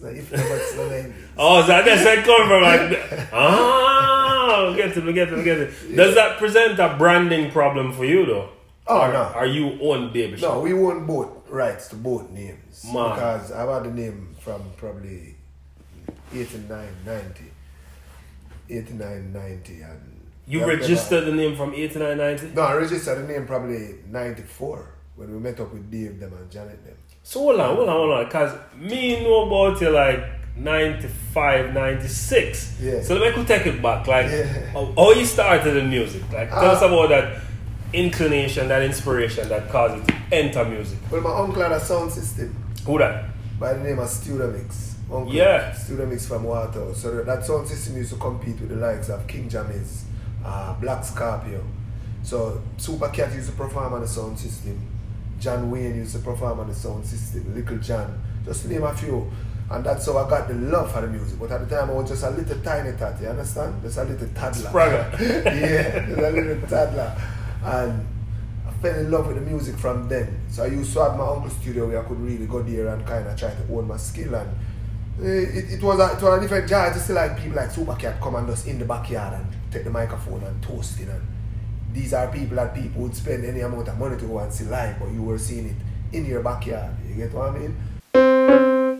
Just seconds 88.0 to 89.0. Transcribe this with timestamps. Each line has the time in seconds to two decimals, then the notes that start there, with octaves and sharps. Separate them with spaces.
88.15 C4
88.48 C#4
88.52 C4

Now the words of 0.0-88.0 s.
Like if never it's no babies. Oh, is that that's that come from like ah get it, get it, get it. Does that present a branding problem for you though? Oh, Or no. Are you on baby No, we won both rights to both names. Man. Because I've had the name from probably 89, 90. 89, 90. And You never- registered the name from 8990? No, I registered the name probably 94 when we met up with Dave them and Janet them. So hold on, hold on, hold on. Because me know about you like 95, 96. Yeah. So let me take it back. Like, Yeah. how, how you started in music. Like, tell Ah. us about that inclination, that inspiration that caused you to enter music. Well, my uncle had a sound system. Who that? by the name of Studamix. Uncle Yeah. Studamix from Waterhouse. So that sound system used to compete with the likes of King Jammy's, uh, Black Scorpio. So Super Cat used to perform on the sound system. John Wayne used to perform on the sound system. Little John, just to name a few. And that's how I got the love for the music. But at the time I was just a little tiny tat, you understand? Just a little toddler. Spragger. yeah, just a little toddler. And I fell in love with the music from then. So I used to have my uncle's studio where I could really go there and kind of try to own my skill. And eh, it, it, was a, it was a different joy to see like people like Supercat come and just in the backyard and take the microphone and toast it. And these are people that people would spend any amount of money to go and see live, but you were seeing it in your backyard. You get what I mean?